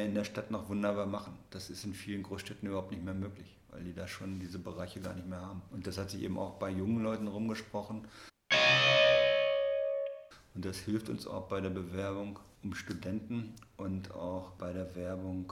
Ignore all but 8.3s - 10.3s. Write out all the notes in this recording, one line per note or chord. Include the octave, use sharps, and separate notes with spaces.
C#5 D#5